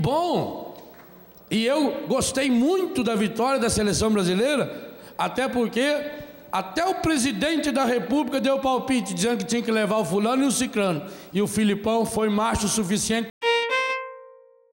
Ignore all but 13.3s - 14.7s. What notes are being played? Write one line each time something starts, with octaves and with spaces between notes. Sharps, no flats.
A#4
C5